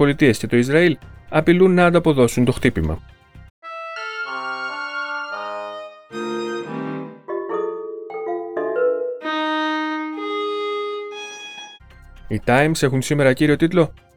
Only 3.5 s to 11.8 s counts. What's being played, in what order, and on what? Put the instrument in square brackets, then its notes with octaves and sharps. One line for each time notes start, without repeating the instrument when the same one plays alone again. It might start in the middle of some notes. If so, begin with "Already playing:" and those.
[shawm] E5
[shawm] A4 [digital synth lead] F6
[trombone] C3 [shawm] C#6
[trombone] D4
[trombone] G#2 [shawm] D#5
[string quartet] D2 F4 A#4 D#6 G6
D#3 E3 G3 A3 C4
[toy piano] F4 G4 D#5
E4 G#4 A4 D#5 D#6
A4 G5
F4 F5
D4 F#4 A4 D#5 E5
A#4 B4
[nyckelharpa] D#4
G#4
G#5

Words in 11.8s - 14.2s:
Οι Times έχουν σήμερα κύριο τίτλο